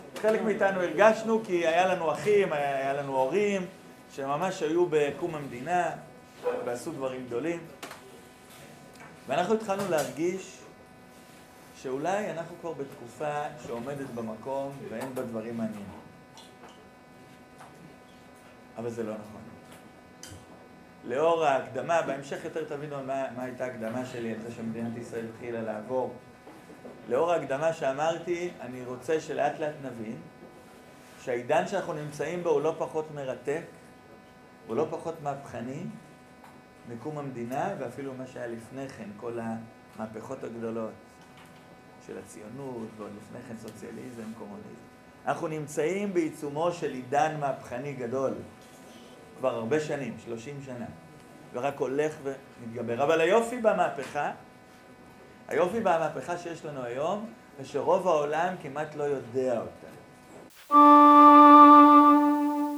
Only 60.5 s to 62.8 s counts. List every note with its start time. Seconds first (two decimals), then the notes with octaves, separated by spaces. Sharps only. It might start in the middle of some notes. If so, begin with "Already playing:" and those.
60.72 D4 D6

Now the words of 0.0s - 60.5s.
חלק מאיתנו הרגשנו כי היה לנו אחים, היה לנו הורים שממש היו בקום המדינה ועשו דברים גדולים. ואנחנו התחלנו להרגיש שאולי אנחנו כבר בתקופה שעומדת במקום ואין בה דברים מעניינים. אבל זה לא נכון. לאור ההקדמה, בהמשך יותר תבינו מה, מה הייתה ההקדמה שלי על זה שמדינת ישראל התחילה לעבור. לאור ההקדמה שאמרתי, אני רוצה שלאט לאט נבין שהעידן שאנחנו נמצאים בו הוא לא פחות מרתק, הוא לא פחות מהפכני מקום המדינה ואפילו מה שהיה לפני כן, כל המהפכות הגדולות. של הציונות, ועוד לפני כן סוציאליזם, קומוניזם. אנחנו נמצאים בעיצומו של עידן מהפכני גדול, כבר הרבה שנים, 30 שנה, ורק הולך ומתגבר. אבל היופי במהפכה, היופי במהפכה שיש לנו היום, זה שרוב העולם כמעט לא יודע אותה,